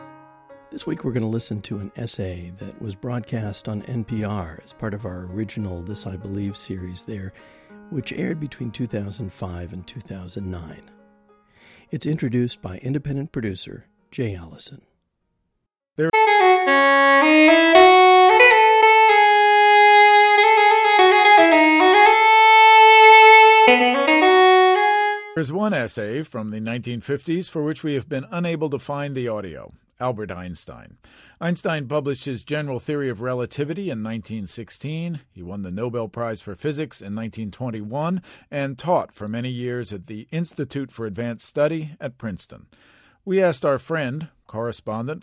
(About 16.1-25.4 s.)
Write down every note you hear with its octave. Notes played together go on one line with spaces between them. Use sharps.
A4
G#4
F#4
C#4
D#4
E4
F#4
A4
B4
A4
A4
G#4
G#4
A4
G#4
A4
G#4
F#4
G#4
G#4
E4
D#4
F#4
G#4
A4
B3
B3
C#4
D#4
F#4
G#4